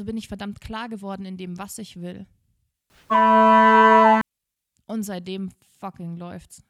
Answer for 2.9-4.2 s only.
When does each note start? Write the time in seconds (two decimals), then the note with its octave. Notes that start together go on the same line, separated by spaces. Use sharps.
3.10 A3 C#6
3.14 B5
4.05 A5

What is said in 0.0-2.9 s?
bin ich verdammt klar geworden in dem, was ich will.